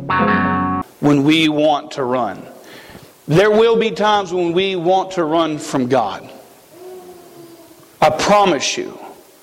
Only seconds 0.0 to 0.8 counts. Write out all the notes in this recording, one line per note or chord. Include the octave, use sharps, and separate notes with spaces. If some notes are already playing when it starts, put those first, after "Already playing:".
Already playing: C#3 F3 B3
F#2 F#3
F3 G#3 B3
F#2 F#3
C#3